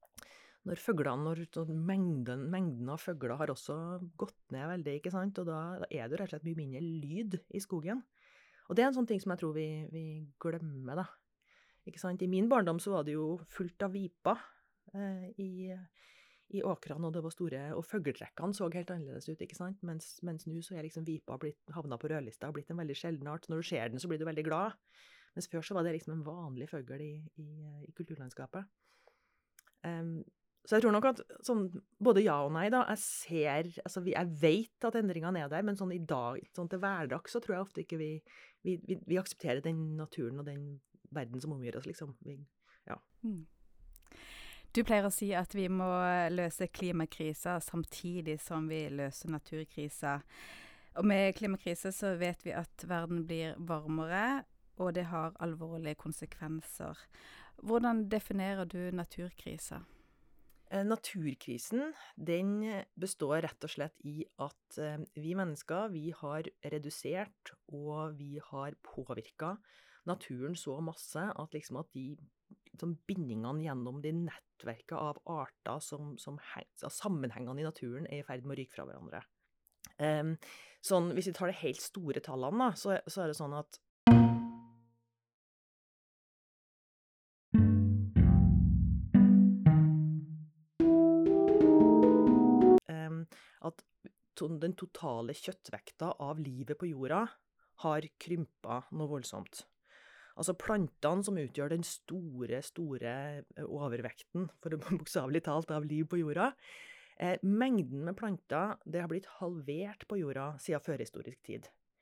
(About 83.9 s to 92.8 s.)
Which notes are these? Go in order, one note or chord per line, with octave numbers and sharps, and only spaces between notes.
A#2 A#3
G2 A3
G1 C2 F2 A2
G3 B3
D#3
E4
G4
G#4
D#4
A3
B4
B3
F#4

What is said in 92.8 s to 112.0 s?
um, at den totale kjøttvekta av livet på jorda har krympa noe voldsomt. Altså plantene som utgjør den store, store eh, overvekten, for bokstavelig talt, av liv på jorda. Eh, mengden med planter det har blitt halvert på jorda siden førhistorisk tid.